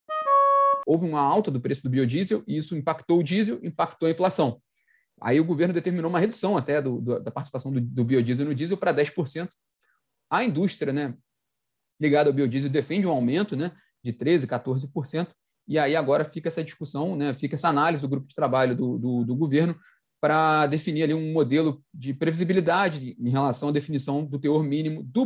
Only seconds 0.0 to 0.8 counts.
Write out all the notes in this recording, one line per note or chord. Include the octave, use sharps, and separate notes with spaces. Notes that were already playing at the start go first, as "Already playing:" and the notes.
D#5
C#5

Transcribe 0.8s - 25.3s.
Houve uma alta do preço do biodiesel e isso impactou o diesel, impactou a inflação. Aí o governo determinou uma redução até do, do, da participação do, do, biodiesel no diesel para 10%. A indústria, né, ligada ao biodiesel, defende um aumento né, de 13%, 14%. E aí agora fica essa discussão, né, fica essa análise do grupo de trabalho do, governo para definir ali um modelo de previsibilidade em relação à definição do teor mínimo do